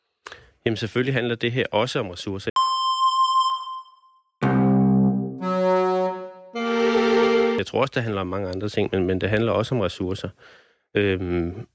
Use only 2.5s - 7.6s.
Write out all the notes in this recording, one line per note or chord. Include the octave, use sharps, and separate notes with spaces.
C6
C2
F#3
A#3 G4 A4 A#4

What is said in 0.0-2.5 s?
Jamen selvfølgelig handler det her også om ressourcer.